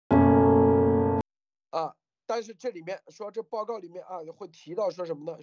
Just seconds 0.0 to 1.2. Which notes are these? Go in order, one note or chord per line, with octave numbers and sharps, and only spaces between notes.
F#1 B1 F#2 A3 A#3 C#4